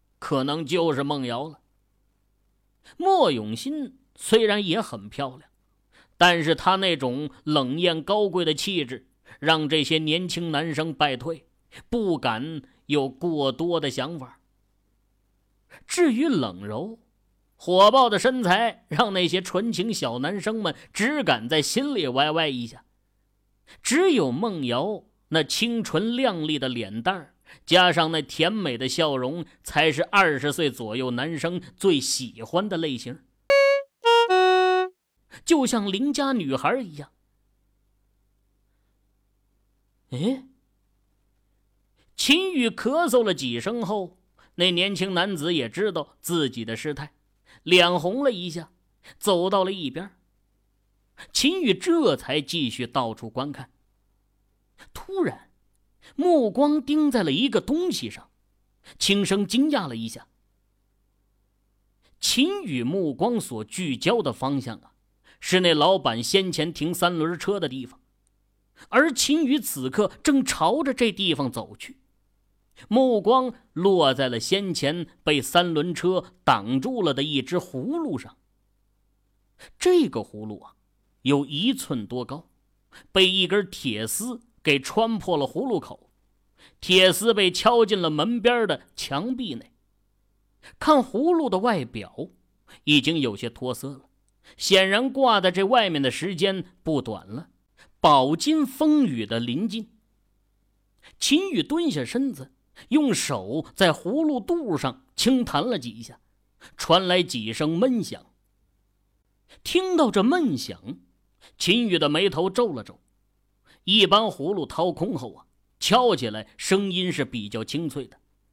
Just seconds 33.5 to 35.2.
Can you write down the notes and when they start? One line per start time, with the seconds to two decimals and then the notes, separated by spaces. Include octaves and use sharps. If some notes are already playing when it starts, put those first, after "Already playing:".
Already playing: C#5
34.05 A#4
34.30 F#4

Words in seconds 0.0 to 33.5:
可能就是孟瑶了。莫永新虽然也很漂亮，但是她那种冷艳高贵的气质，让这些年轻男生败退，不敢有过多的想法。至于冷柔、火爆的身材，让那些纯情小男生们只敢在心里歪歪一下。只有梦瑶那清纯靓丽的脸蛋儿加上那甜美的笑容，才是二十岁左右男生最喜欢的类型，